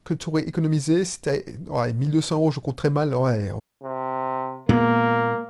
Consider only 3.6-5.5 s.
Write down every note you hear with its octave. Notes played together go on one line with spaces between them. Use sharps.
C3
A#2 G#3 A#3 B3